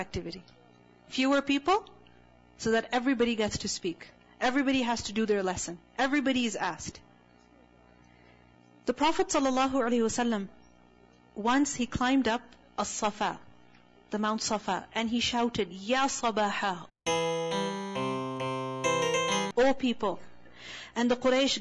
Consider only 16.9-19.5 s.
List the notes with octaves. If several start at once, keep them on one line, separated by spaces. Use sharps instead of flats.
E3 G#4
G3
C3
C3
E3 C5
A#4
C5
G3 G#4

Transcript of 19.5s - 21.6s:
O people. And the Quraysh